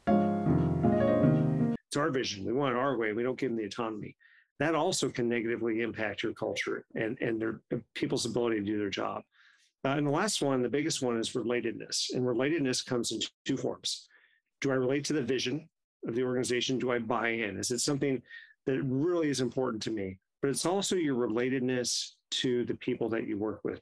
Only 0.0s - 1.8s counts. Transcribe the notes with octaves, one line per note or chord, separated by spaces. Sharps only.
G#2 F3 G#3 C#5 F5
F2 C3 D#3
A#2 G#3 F5
D#5
C#5
C5 D#5
C3 D#3 A#3
A#3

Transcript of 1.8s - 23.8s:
It's our vision. We want our way. We don't give them the autonomy. That also can negatively impact your culture and, and their people's ability to do their job. Uh, and the last one, the biggest one is relatedness. And relatedness comes in two forms. Do I relate to the vision of the organization? Do I buy in? Is it something that really is important to me? But it's also your relatedness to the people that you work with?